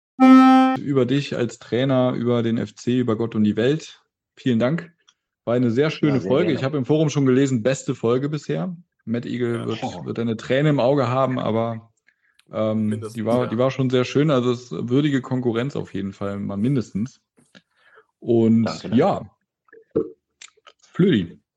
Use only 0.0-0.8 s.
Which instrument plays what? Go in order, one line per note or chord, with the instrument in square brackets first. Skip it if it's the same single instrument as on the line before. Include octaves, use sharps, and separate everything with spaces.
[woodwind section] C4